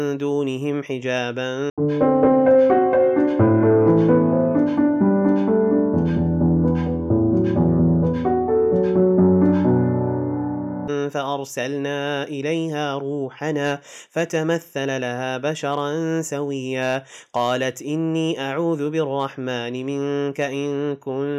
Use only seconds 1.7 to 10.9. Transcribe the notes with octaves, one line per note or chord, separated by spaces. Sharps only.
D3
C4
C4
C5
F#4
C5
D4
A2
A3
E3
B3
C5
D4
D4
G3
D4
A3
D4
E2
E2
E2
B3
B3
A2
F#3
E2
E2
B3
F#4
A4
F#3
F#3
F#2
D4
B2